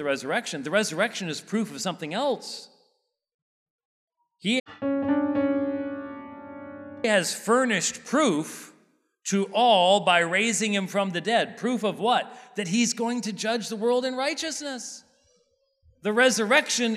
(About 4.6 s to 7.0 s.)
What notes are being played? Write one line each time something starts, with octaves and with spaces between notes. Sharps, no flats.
C#4
C#4
D4
C#4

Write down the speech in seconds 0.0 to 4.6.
the resurrection. The resurrection is proof of something else. He